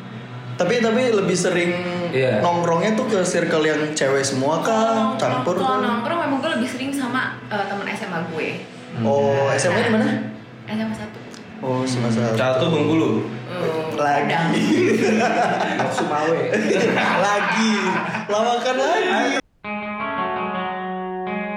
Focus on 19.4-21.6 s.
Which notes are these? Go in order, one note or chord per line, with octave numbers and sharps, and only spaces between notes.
G#3
G#3
A3 C#4
F#3 A3
G#3
F#3
G#3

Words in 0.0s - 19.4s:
Tapi tapi lebih sering Iya. nongkrongnya tuh ke circle yang cewek semua kah? Campur kalau nongkrong memang gue lebih sering sama eh, teman SMA gue Oh, SMA di mana? SMA satu Oh, semasa Satu Bengkulu. Eh, Lagi. Sumawe. lagi. Lawakan lagi.